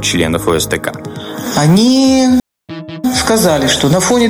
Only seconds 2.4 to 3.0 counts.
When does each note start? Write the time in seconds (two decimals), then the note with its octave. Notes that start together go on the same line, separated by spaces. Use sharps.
2.69 E3 D#4 D#5
2.89 E3